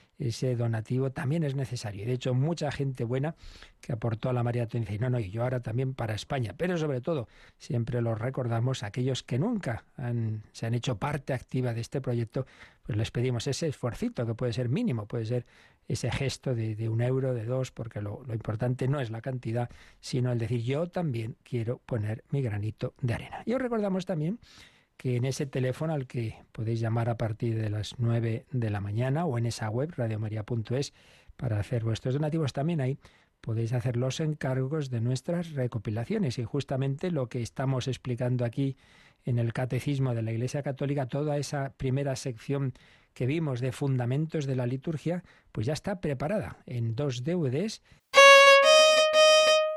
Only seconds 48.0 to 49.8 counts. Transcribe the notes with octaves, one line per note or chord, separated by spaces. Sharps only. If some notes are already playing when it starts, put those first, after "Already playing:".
C#5
D#5
D#5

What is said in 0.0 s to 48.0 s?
ese donativo también es necesario. De hecho, mucha gente buena que aportó a la maratón dice, no, no, y yo ahora también para España. Pero sobre todo, siempre los recordamos, aquellos que nunca se han hecho parte activa de este proyecto, pues les pedimos ese esfuercito que puede ser mínimo, puede ser ese gesto de, un euro, de dos, porque lo, lo, importante no es la cantidad, sino el decir yo también quiero poner mi granito de arena. Y os recordamos también que en ese teléfono al que podéis llamar a partir de las 9 de la mañana o en esa web radiomaria.es para hacer vuestros donativos también ahí podéis hacer los encargos de nuestras recopilaciones y justamente lo que estamos explicando aquí en el Catecismo de la Iglesia Católica, toda esa primera sección que vimos de fundamentos de la liturgia, pues ya está preparada en dos DVDs